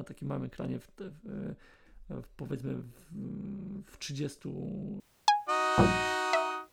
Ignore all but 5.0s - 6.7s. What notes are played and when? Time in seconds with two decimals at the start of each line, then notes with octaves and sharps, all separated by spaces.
5.28 G#5
5.49 D#4 F#4 D#5
5.78 A#1 G2
6.33 E5